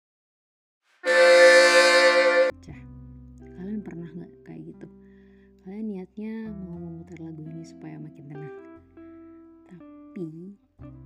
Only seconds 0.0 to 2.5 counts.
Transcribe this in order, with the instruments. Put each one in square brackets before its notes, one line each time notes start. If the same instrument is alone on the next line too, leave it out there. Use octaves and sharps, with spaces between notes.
[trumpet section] A3 D4 F4 [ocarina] C5